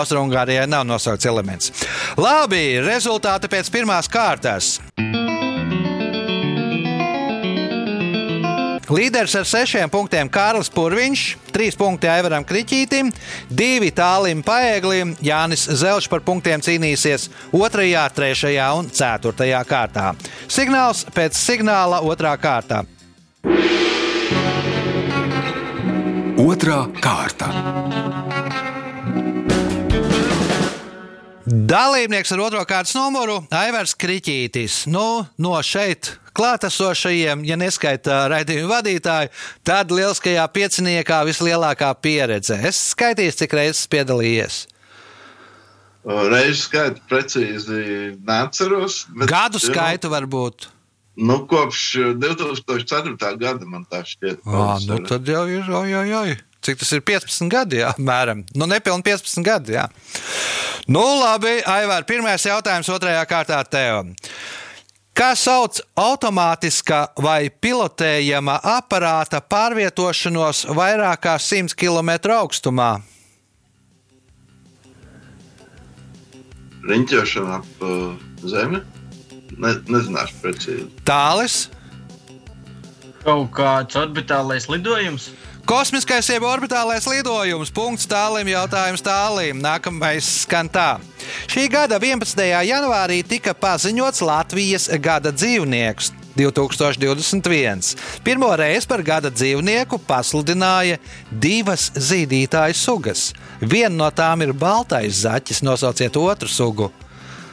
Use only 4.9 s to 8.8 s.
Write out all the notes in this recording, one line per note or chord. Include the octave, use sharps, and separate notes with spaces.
A2
A#3
E4
C4
E2
F#3
D4
A3
A3
F#3
D3
A#3
E3
B3
F4
C#4
A3
F#3
D#4
A#3
G#3
F3
A3
E3
F4
C4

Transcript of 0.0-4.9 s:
Austrumgārijai nav nosaukts elements. Labi, rezultāti pēc pirmās kārtas.